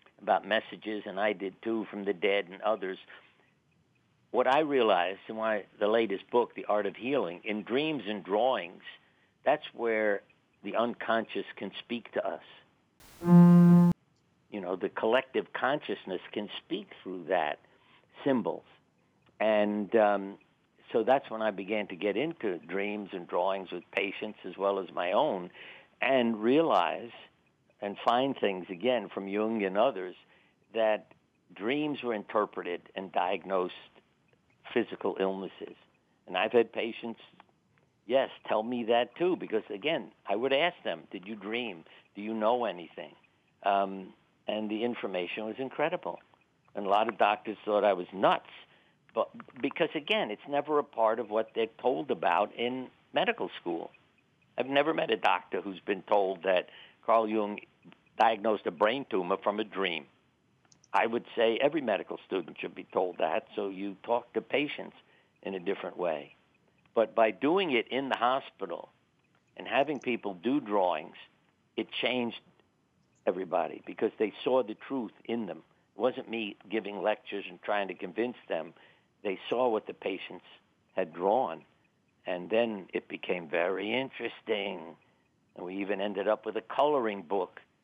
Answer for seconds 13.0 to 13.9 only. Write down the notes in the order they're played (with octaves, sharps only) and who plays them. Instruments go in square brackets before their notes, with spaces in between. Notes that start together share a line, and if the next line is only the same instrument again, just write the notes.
[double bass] F3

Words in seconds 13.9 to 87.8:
You know, the collective consciousness can speak through that symbols, and um, so that's when I began to get into dreams and drawings with patients as well as my own, and realize and find things again from Jung and others that dreams were interpreted and diagnosed physical illnesses. And I've had patients, yes, tell me that too, because again, I would ask them, did you dream? Do you know anything? Um, and the information was incredible. And a lot of doctors thought I was nuts. But because again, it's never a part of what they're told about in medical school. I've never met a doctor who's been told that Carl Jung diagnosed a brain tumor from a dream. I would say every medical student should be told that, so you talk to patients in a different way. But by doing it in the hospital and having people do drawings, it changed everybody because they saw the truth in them. It wasn't me giving lectures and trying to convince them. They saw what the patients had drawn, and then it became very interesting. And we even ended up with a coloring book